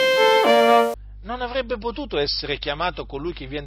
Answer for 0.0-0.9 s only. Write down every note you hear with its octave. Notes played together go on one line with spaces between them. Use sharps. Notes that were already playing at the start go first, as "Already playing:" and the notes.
Already playing: C5
A4
A#3 D5